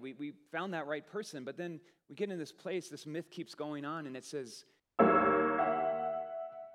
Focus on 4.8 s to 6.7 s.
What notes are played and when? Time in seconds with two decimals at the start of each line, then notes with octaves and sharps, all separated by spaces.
4.99 D#2 G3 A#3 C#5 E6
5.59 E5 F#5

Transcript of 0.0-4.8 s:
We, we found that right person, but then we get in this place, this myth keeps going on, and it says,